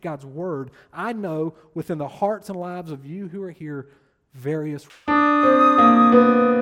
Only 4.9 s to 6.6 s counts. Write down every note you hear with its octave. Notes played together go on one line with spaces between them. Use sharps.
D4 D#6
C4
A#3
B3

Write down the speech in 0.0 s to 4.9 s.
God's word, I know within the hearts and lives of you who are here, various